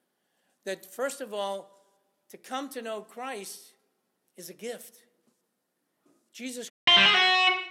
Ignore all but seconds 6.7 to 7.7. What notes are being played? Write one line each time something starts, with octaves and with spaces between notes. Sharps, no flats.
F4
G3
G#4
F#4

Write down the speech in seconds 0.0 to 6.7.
That first of all, to come to know Christ is a gift. Jesus